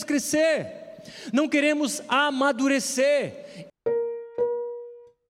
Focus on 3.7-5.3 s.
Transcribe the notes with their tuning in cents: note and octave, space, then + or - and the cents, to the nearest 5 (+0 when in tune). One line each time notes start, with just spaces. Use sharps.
A#4 +5
A#4 +45